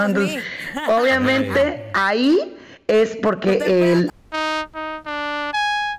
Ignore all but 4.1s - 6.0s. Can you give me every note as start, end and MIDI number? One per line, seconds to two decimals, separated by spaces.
4.33 4.61 63
4.75 4.98 63
5.06 5.53 62
5.53 5.93 80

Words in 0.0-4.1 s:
Entonces, obviamente, ahí es porque No te el...